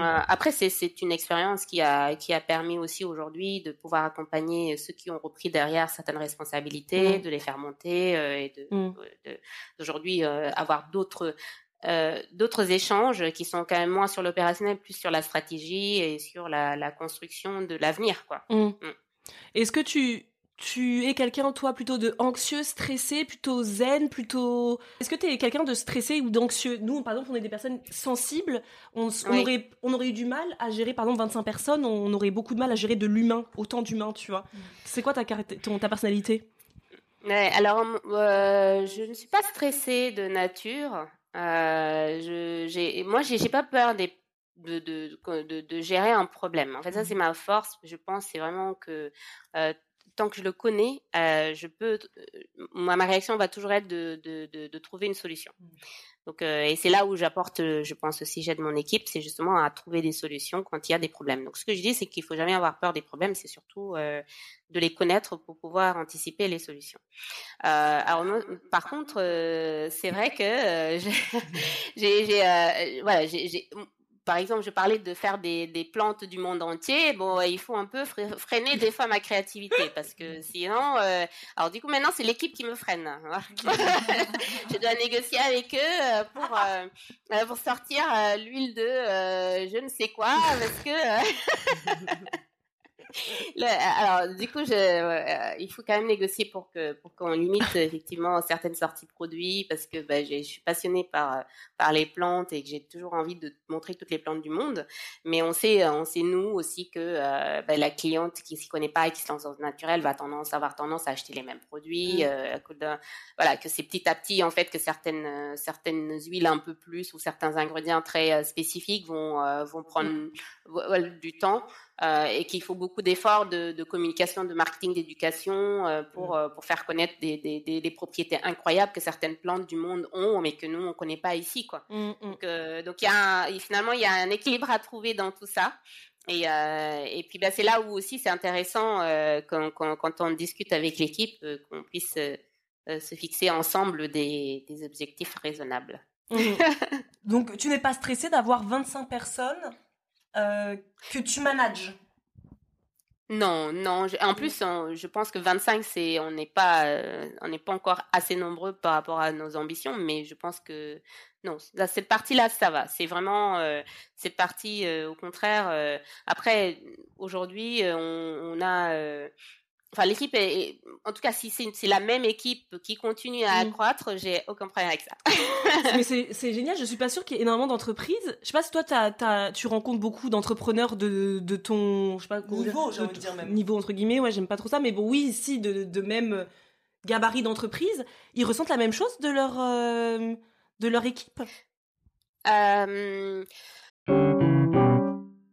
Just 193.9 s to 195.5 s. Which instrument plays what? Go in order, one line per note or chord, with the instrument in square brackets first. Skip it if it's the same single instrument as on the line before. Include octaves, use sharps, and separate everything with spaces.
[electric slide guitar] D3 [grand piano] G3 C#4 G4
[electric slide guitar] C#3 [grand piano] E3
[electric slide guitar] B2 [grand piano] G3 C#4 G4